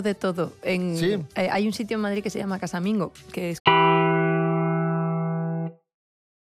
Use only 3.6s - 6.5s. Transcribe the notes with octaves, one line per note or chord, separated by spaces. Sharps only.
E3 G4 B5